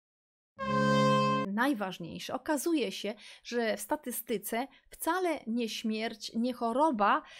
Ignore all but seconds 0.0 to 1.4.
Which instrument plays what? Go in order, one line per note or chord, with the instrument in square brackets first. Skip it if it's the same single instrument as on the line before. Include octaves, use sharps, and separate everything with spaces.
[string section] C#2 C#3 [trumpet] C5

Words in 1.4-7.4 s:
najważniejszy. Okazuje się, że w statystyce wcale nie śmierć, nie choroba